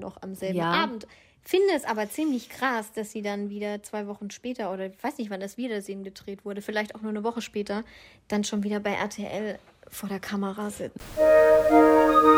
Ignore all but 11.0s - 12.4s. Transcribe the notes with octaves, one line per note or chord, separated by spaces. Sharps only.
D#4 A#4 C#5 D#5
D#5
D#4 A#4 C#5 F5
A#5
D#6
D#4 A#4 D#6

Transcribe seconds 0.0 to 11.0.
noch am selben Ja. Abend. Finde es aber ziemlich krass, dass sie dann wieder zwei Wochen später oder ich weiß nicht, wann das Wiedersehen gedreht wurde, vielleicht auch nur eine Woche später, dann schon wieder bei RTL vor der Kamera sitzt.